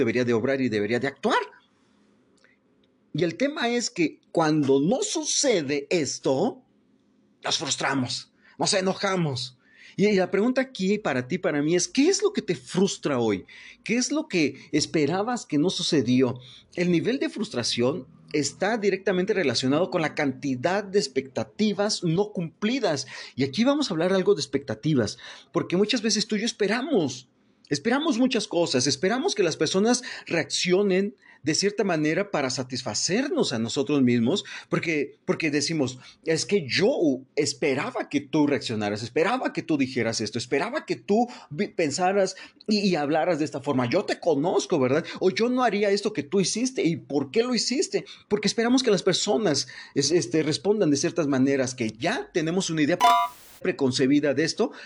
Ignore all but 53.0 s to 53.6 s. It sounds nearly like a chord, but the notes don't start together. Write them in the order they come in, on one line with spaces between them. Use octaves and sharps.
B5 F5 D6 D#6